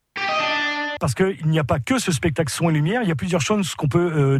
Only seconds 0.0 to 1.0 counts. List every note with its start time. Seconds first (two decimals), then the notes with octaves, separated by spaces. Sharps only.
0.18 G4
0.29 D#5
0.40 D4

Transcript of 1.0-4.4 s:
parce qu'il n'y a pas que ce spectacle son et lumière, il y a plusieurs choses qu'on peut